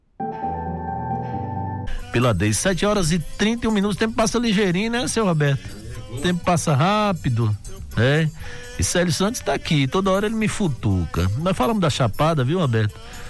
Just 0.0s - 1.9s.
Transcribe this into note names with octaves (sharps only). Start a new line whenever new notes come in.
A3 G5
A5
E2 G5
A5
F#3 G5
A5
B2 G5
A5
A3 G5
A5
G1 G5
A5
F#3 G5
A5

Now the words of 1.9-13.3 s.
pela Deise. 7 horas e 31 minutos. O tempo passa ligeirinho, né, seu Roberto? O tempo passa rápido, né? E Célio Santos tá aqui. Toda hora ele me futuca. Nós falamos da Chapada, viu, Roberto?